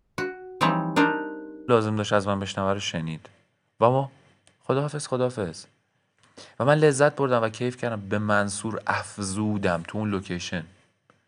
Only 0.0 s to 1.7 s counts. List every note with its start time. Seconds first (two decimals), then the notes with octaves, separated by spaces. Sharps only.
0.18 F#4
0.61 E3 F3 G3 C4 D#4 C#5
0.96 D4 D#4 A#4 C5